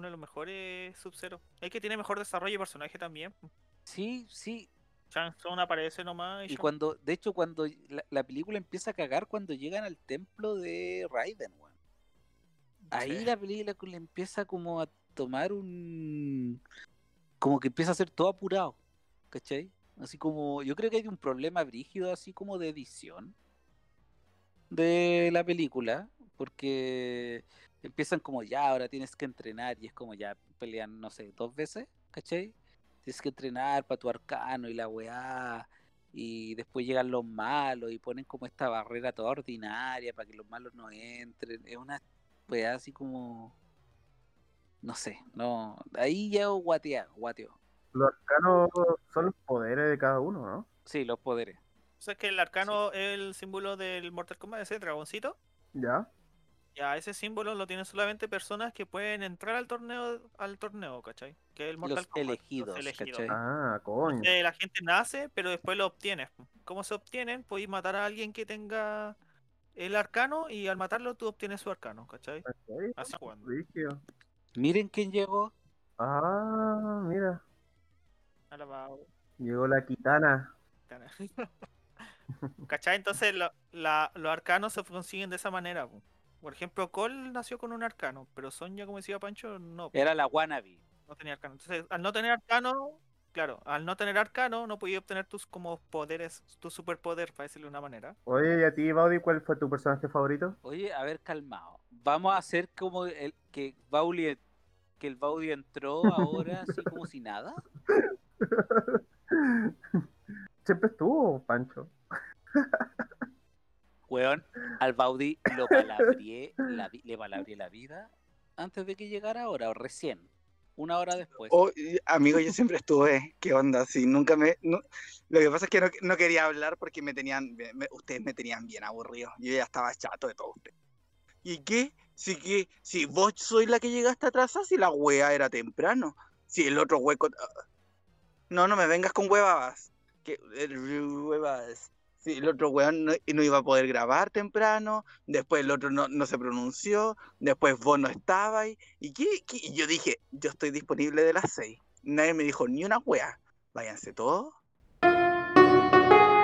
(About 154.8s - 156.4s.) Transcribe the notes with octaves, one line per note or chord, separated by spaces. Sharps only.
F4
F#4
F#4
G#4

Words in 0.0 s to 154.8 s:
de los mejores es Sub-Zero. Es que tiene mejor desarrollo de personaje también. Sí, sí. Shang Tsung aparece nomás y, cuando, de hecho, cuando la, la película empieza a cagar cuando llegan al templo de Raiden, weón. Ahí Sí. la película empieza como a tomar un. Como que empieza a ser todo apurado. ¿Cachai? Así como. Yo creo que hay un problema brígido, así como de edición de la película. Porque empiezan como ya, ahora tienes que entrenar. Y es como ya pelean, no sé, dos veces. ¿Cachai? Tienes que entrenar para tu arcano y la weá. Y después llegan los malos y ponen como esta barrera toda ordinaria para que los malos no entren. Es una weá así como. No sé, no. Ahí ya guatea, guateo. Los arcanos son los poderes de cada uno, ¿no? Sí, los poderes. O sea, que el arcano es el símbolo del Mortal Kombat, ese dragoncito. ¿Ya? Ya, ese símbolo lo tienen solamente personas que pueden entrar al torneo, al torneo, ¿cachai? Que es el Mortal Los Kombat, elegidos, ¿cachai? Ah, coño. Entonces, la gente nace, pero después lo obtienes. ¿Cómo se obtienen? Podéis matar a alguien que tenga el arcano y al matarlo tú obtienes su arcano, ¿cachai? Así jugando. Miren quién llegó. Ah, mira. Alabado. Llegó la kitana. ¿Cachai? Entonces lo- la- los arcanos se consiguen de esa manera. po. Por ejemplo, Cole nació con un arcano, pero Sonja, como decía Pancho, no, Era la wannabe. no tenía arcano. Entonces, al no tener arcano, claro, al no tener arcano, no podías obtener tus como poderes, tu superpoder, para decirlo de una manera. Oye, ¿y a ti, Baudi, cuál fue tu personaje favorito? Oye, a ver, calmado. Vamos a hacer como el que Bauli, que el Baudi entró ahora así como si nada. Siempre estuvo, Pancho. Weón, al Baudi lo palabrié, la vi- le palabrié la vida antes de que llegara ahora, o recién, una hora después. Oh, amigo, yo siempre estuve. ¿Qué onda? Sí, nunca me. no- Lo que pasa es que no, no quería hablar porque me tenían. me- me- ustedes me tenían bien aburrido. Yo ya estaba chato de todo usted. ¿Y qué? Si que. Si vos sois la que llegaste atrasada, si la wea era temprano. Si el otro hueco. ah, No, no me vengas con huevas. Que. Huevas. Sí, el otro weón no, no iba a poder grabar temprano, después el otro no, no se pronunció, después vos no estabas. ¿Y, qué, qué? y yo dije, yo estoy disponible de las 6. Nadie me dijo ni una wea. Váyanse todos